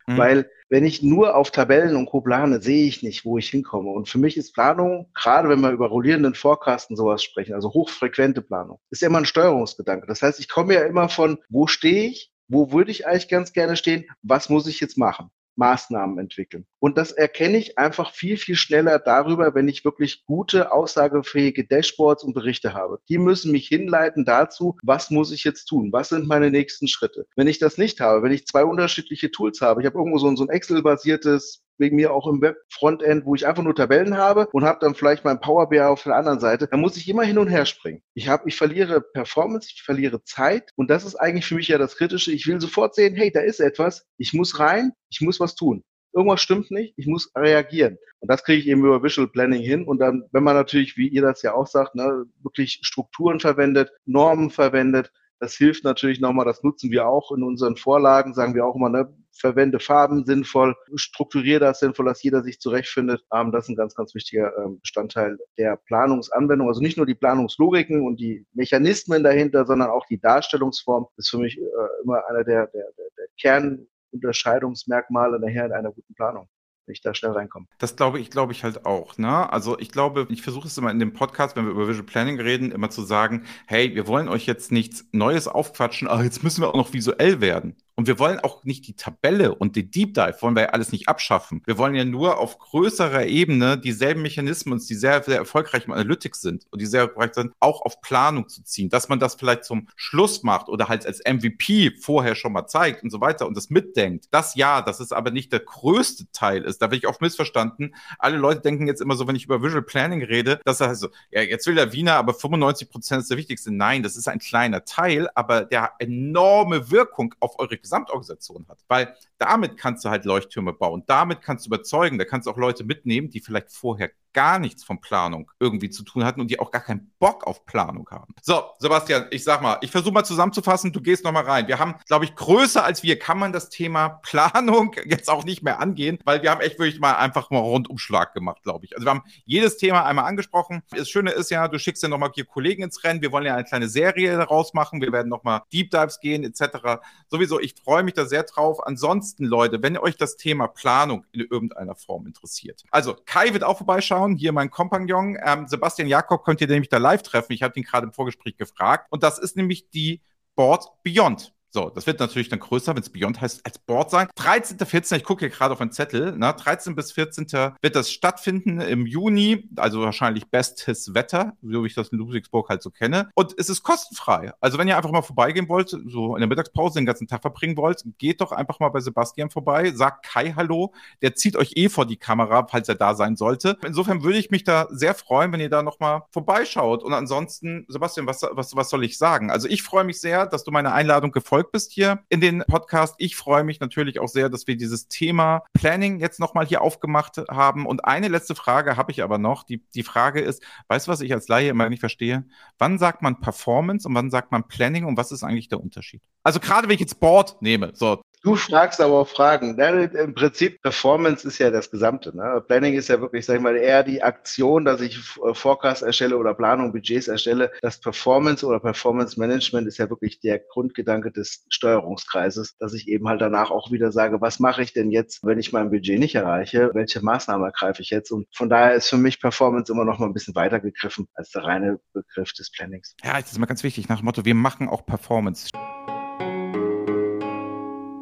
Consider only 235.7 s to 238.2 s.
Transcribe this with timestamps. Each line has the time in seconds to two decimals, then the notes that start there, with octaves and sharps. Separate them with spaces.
235.74 C#4
236.08 C#4
236.40 F#3
236.74 G#2
237.07 G#2
237.41 C#4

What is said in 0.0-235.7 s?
Mhm. Weil, wenn ich nur auf Tabellen und Co. plane, sehe ich nicht, wo ich hinkomme. Und für mich ist Planung, gerade wenn wir über rollierenden Forecasten sowas sprechen, also hochfrequente Planung, ist ja immer ein Steuerungsgedanke. Das heißt, ich komme ja immer von, wo stehe ich, wo würde ich eigentlich ganz gerne stehen, was muss ich jetzt machen? Maßnahmen entwickeln. Und das erkenne ich einfach viel, viel schneller darüber, wenn ich wirklich gute, aussagefähige Dashboards und Berichte habe. Die müssen mich hinleiten dazu, was muss ich jetzt tun? Was sind meine nächsten Schritte? Wenn ich das nicht habe, wenn ich zwei unterschiedliche Tools habe, ich habe irgendwo so ein, Excel-basiertes wegen mir auch im Web-Frontend, wo ich einfach nur Tabellen habe und habe dann vielleicht mein Power BI auf der anderen Seite, dann muss ich immer hin und her springen. Ich habe, ich verliere Performance, ich verliere Zeit und das ist eigentlich für mich ja das Kritische. Ich will sofort sehen, hey, da ist etwas, ich muss rein, ich muss was tun. Irgendwas stimmt nicht, ich muss reagieren. Und das kriege ich eben über Visual Planning hin. Und dann, wenn man natürlich, wie ihr das ja auch sagt, ne, wirklich Strukturen verwendet, Normen verwendet, das hilft natürlich nochmal, das nutzen wir auch in unseren Vorlagen, sagen wir auch immer, ne, verwende Farben sinnvoll, strukturiere das sinnvoll, dass jeder sich zurechtfindet. Ähm, das ist ein ganz, ganz wichtiger ähm, Bestandteil der Planungsanwendung. Also nicht nur die Planungslogiken und die Mechanismen dahinter, sondern auch die Darstellungsform ist für mich äh, immer einer der, der, der, Kernunterscheidungsmerkmale nachher in einer guten Planung ich da schnell reinkomme. Das glaube ich, glaube ich halt auch. Ne? Also ich glaube, ich versuche es immer in dem Podcast, wenn wir über Visual Planning reden, immer zu sagen, hey, wir wollen euch jetzt nichts Neues aufquatschen, aber jetzt müssen wir auch noch visuell werden. Und wir wollen auch nicht die Tabelle und den Deep Dive wollen wir ja alles nicht abschaffen. Wir wollen ja nur auf größerer Ebene dieselben Mechanismen, die sehr, sehr erfolgreich im Analytics sind und die sehr erfolgreich sind, auch auf Planung zu ziehen. Dass man das vielleicht zum Schluss macht oder halt als MVP vorher schon mal zeigt und so weiter und das mitdenkt. Das ja, das ist aber nicht der größte Teil ist. Da bin ich oft missverstanden. Alle Leute denken jetzt immer so, wenn ich über Visual Planning rede, dass er so, ja, jetzt will der Wiener, aber 95 Prozent ist der wichtigste. Nein, das ist ein kleiner Teil, aber der enorme Wirkung auf eure Gesamtorganisation hat. Weil damit kannst du halt Leuchttürme bauen, damit kannst du überzeugen, da kannst du auch Leute mitnehmen, die vielleicht vorher gar nichts von Planung irgendwie zu tun hatten und die auch gar keinen Bock auf Planung haben. So, Sebastian, ich sag mal, ich versuche mal zusammenzufassen, du gehst noch mal rein. Wir haben, glaube ich, größer als wir kann man das Thema Planung jetzt auch nicht mehr angehen, weil wir haben echt wirklich mal einfach mal Rundumschlag gemacht, glaube ich. Also wir haben jedes Thema einmal angesprochen. Das Schöne ist ja, du schickst ja noch mal hier Kollegen ins Rennen. Wir wollen ja eine kleine Serie daraus machen. Wir werden noch mal Deep Dives gehen etc. Sowieso, ich freue mich da sehr drauf. Ansonsten, Leute, wenn euch das Thema Planung in irgendeiner Form interessiert. Also, Kai wird auch vorbeischauen raushauen. Hier mein Kompagnon, ähm, Sebastian Jakob, könnt ihr nämlich da live treffen. Ich habe ihn gerade im Vorgespräch gefragt. Und das ist nämlich die Board Beyond. So, das wird natürlich dann größer, wenn es Beyond heißt, als Board sein. 13. 14. Ich gucke hier gerade auf den Zettel. Ne? 13 bis 14. wird das stattfinden im Juni, also wahrscheinlich bestes Wetter, so wie ich das in Ludwigsburg halt so kenne. Und es ist kostenfrei. Also wenn ihr einfach mal vorbeigehen wollt, so in der Mittagspause den ganzen Tag verbringen wollt, geht doch einfach mal bei Sebastian vorbei, sagt Kai Hallo. Der zieht euch eh vor die Kamera, falls er da sein sollte. Insofern würde ich mich da sehr freuen, wenn ihr da nochmal vorbeischaut. Und ansonsten, Sebastian, was, was, was soll ich sagen? Also ich freue mich sehr, dass du meine Einladung gefolgt gefolgt bist hier in den Podcast. Ich freue mich natürlich auch sehr, dass wir dieses Thema Planning jetzt nochmal hier aufgemacht haben. Und eine letzte Frage habe ich aber noch. Die, die Frage ist, weißt du, was ich als Laie immer nicht verstehe? Wann sagt man Performance und wann sagt man Planning und was ist eigentlich der Unterschied? Also gerade wenn ich jetzt Board nehme, so, Du fragst aber auch Fragen. Im Prinzip, Performance ist ja das Gesamte. Ne? Planning ist ja wirklich, sag ich mal, eher die Aktion, dass ich äh, Forecast erstelle oder Planung, Budgets erstelle. Das Performance oder Performance Management ist ja wirklich der Grundgedanke des Steuerungskreises, dass ich eben halt danach auch wieder sage, was mache ich denn jetzt, wenn ich mein Budget nicht erreiche? Welche Maßnahmen ergreife ich jetzt? Und von daher ist für mich Performance immer noch mal ein bisschen weiter gegriffen als der reine Begriff des Plannings. Ja, das ist immer ganz wichtig nach dem Motto, wir machen auch Performance.